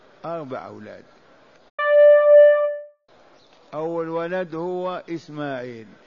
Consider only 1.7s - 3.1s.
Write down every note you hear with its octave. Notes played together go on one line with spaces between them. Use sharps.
D5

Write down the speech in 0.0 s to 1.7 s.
أربع أولاد.